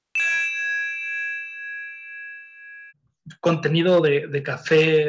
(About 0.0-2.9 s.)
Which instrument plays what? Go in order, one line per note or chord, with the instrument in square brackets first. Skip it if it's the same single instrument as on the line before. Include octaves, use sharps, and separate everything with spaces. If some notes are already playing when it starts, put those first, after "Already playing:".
[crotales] G#6 D7 E7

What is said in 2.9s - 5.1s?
contenido de, de café